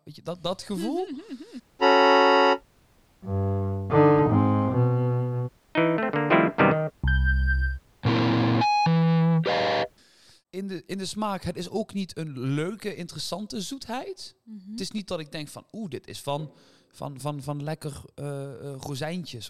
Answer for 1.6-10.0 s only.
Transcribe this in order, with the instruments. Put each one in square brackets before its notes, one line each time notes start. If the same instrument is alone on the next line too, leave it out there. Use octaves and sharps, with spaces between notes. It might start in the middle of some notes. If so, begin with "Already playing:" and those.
[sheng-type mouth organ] C#4 F#4 A4 A#5 B5
[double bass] G2
D3 D#4
G#2 C4
B2
[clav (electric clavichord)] E3 D#4
A3 C4
D3 A#3
D#3 F3 G3 A3 C4 E4
F#2 C3 D#3 G3 A#3 B3
D#3
[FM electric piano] C2 G6
[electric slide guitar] A#2 A#3 C4 E4
G#5
E3
G4 B4 D#5 F5